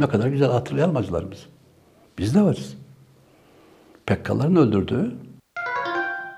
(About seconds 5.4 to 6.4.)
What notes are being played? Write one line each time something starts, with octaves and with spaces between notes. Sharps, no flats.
F5
B4
C#5
F4
G5